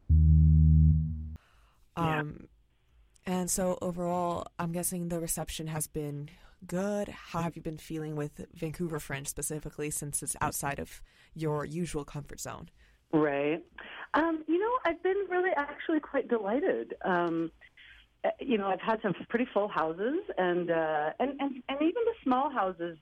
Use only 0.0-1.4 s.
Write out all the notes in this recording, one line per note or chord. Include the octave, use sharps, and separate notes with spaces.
D#2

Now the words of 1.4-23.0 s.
Yeah. Um, and so overall, I'm guessing the reception has been good. How have you been feeling with Vancouver Fringe specifically since it's outside of your usual comfort zone? Right. Um, you know, I've been really actually quite delighted. Um, you know, I've had some pretty full houses, and, uh, and and and even the small houses.